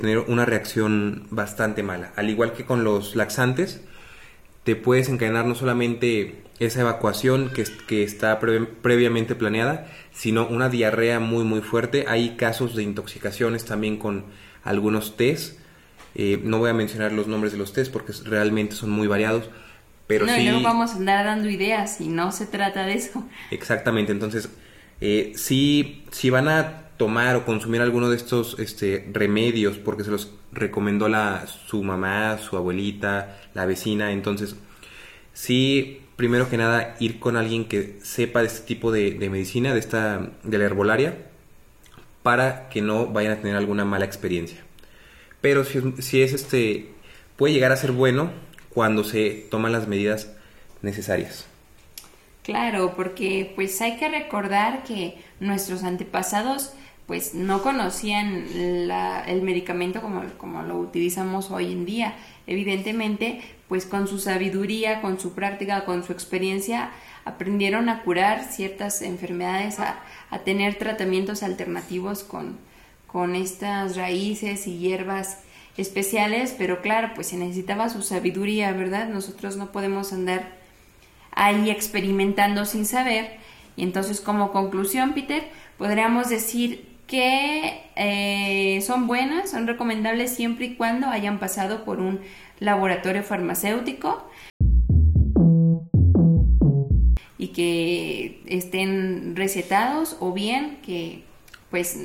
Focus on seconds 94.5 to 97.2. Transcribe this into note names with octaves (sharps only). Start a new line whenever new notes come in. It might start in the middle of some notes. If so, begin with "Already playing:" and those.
A#1
D#2
C#2
E3
F2
E3
A#1
C#3
A#1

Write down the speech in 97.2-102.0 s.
y que estén recetados o bien que pues